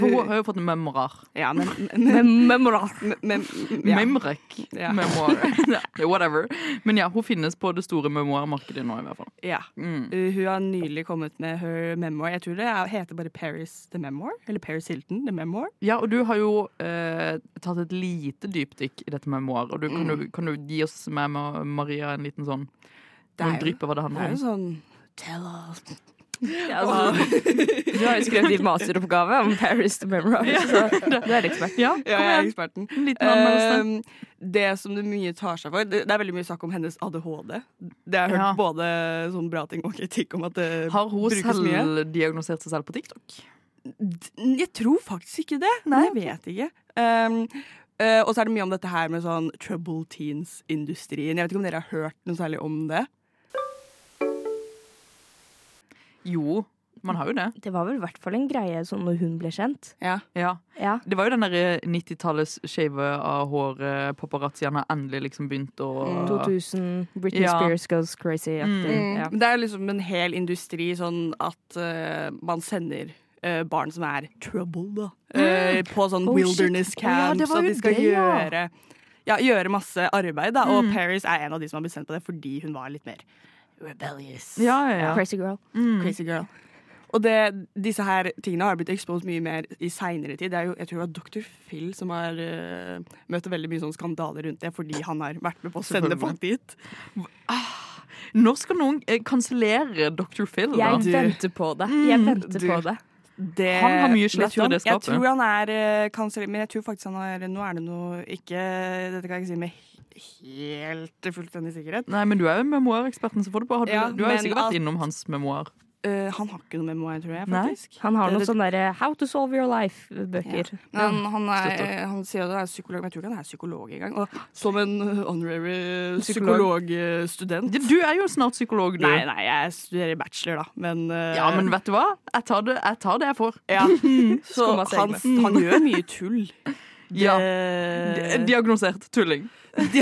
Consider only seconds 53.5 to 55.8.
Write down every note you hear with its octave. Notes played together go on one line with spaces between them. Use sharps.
C5 C#5 D6
D4 F#4 A4 C#5 D7
A4